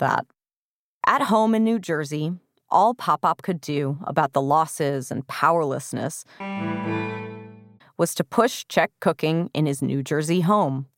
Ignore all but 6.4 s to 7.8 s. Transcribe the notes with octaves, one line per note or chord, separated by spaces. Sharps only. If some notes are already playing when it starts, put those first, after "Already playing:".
Already playing: G3
A2 E3
A2 E3 A3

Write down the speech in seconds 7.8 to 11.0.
was to push Czech cooking in his New Jersey home,